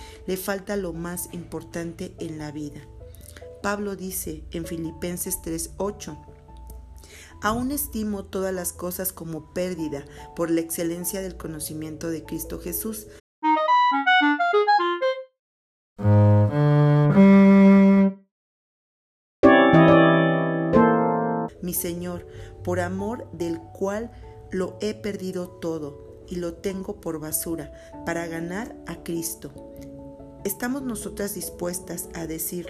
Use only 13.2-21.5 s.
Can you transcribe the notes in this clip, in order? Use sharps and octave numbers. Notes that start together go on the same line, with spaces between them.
D#4
D#5
B5
C#4
F#5
D4
F5
G#4
G#5
F4
C5
G#2
D3
G3
C4 C#4 E4 G4 C#5 D5
E3 E4 D#5
C#5 D5
A#3 A4 C5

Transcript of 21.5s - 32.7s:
mi Señor, por amor del cual lo he perdido todo y lo tengo por basura, para ganar a Cristo. ¿Estamos nosotras dispuestas a decir